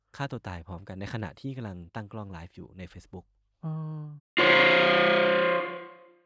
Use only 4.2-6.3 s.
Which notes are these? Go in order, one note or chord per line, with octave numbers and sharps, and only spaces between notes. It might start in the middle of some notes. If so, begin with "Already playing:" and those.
F4 C5 C#5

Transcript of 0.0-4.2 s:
ฆ่าตัวตายพร้อมกันในขณะที่กำลังตั้งกล้องไลฟ์อยู่ใน Facebook อ่า